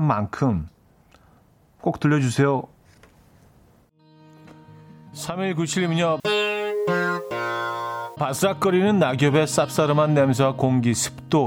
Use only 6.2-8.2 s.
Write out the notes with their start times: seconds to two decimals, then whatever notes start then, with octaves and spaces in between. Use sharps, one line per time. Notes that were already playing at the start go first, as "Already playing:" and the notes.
6.25 G#3
6.87 F3
7.31 A#2